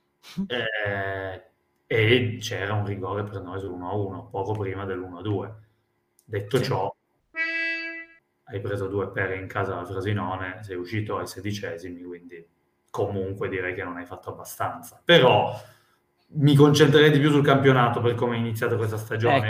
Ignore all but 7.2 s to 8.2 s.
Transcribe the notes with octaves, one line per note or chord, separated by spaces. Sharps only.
E4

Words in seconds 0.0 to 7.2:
Eh, e c'era un rigore per noi sull'1-1, poco prima dell'1-2. Detto sì. ciò,